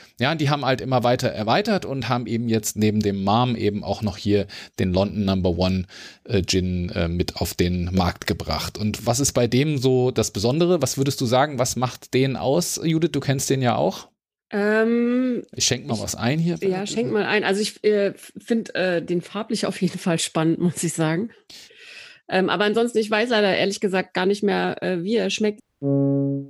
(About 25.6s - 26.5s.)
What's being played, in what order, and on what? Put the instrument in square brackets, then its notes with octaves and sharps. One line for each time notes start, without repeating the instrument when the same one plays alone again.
[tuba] C#3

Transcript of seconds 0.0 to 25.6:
ja, die haben halt immer weiter erweitert und haben eben jetzt neben dem Mom eben auch noch hier den London Number One äh, Gin äh, mit auf den Markt gebracht. Und was ist bei dem so das Besondere? Was würdest du sagen? Was macht den aus, Judith? Du kennst den ja auch. Ähm, ich schenke mal ich, was ein hier. Ja, schenk mal ein. Also ich äh, finde äh, den farblich auf jeden Fall spannend, muss ich sagen. Ähm, aber ansonsten, ich weiß leider ehrlich gesagt gar nicht mehr, äh, wie er schmeckt.